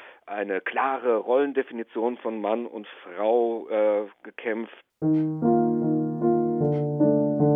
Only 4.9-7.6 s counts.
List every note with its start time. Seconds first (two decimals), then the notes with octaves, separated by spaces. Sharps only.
5.02 D#3
5.42 A#3 F4
5.81 D#3
6.21 A#3 F4
6.60 D3
7.00 A3 D4
7.40 D3